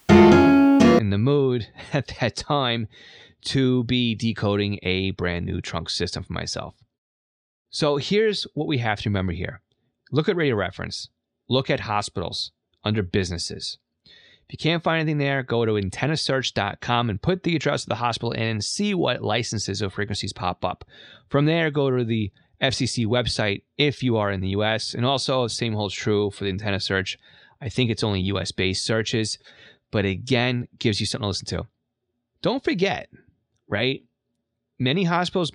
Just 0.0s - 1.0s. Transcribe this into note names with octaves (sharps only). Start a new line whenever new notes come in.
G#3 F4 F#4 A4 A#4
C#4
E3 A#3 F4 B4